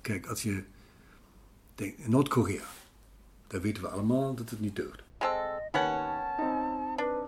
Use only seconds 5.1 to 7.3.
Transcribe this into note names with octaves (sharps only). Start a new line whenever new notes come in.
G#3 C4 A4 D#5
D#2 B3 C#4 F#5 A5
C4 D#4
D4 B4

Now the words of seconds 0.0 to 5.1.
Kijk, als je denkt, Noord-Korea, daar weten we allemaal dat het niet deugt.